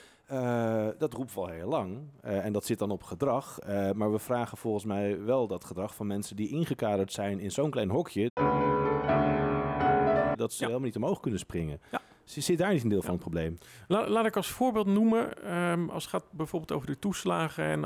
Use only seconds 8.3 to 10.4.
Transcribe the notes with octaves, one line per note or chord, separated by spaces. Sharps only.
E1 D2 C#3 B4
B4
A4
F#5
E1 D2 C#3 E5
E1 D2 C#3 F#5
E5
D5